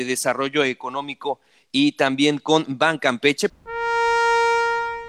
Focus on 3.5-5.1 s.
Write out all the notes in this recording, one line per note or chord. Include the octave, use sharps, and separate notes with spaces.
A#4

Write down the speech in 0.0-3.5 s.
Desarrollo Económico y también con Ban Campeche,